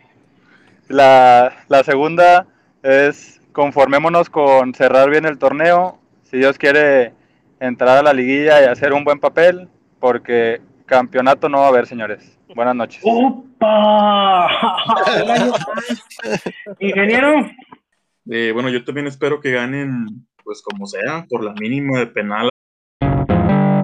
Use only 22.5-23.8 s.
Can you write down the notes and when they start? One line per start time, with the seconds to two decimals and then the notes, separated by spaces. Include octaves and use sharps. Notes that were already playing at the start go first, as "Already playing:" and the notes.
23.02 F#1 B1 C#3
23.29 E2 G#2 F3
23.49 D3 G3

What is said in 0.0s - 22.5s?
La, la segunda es conformémonos con cerrar bien el torneo. Si Dios quiere entrar a la liguilla y hacer un buen papel, porque campeonato no va a haber, señores. Buenas noches. ¡Opa! Ingeniero, Eh, bueno, yo también espero que ganen, pues como sea, por la mínima de penal,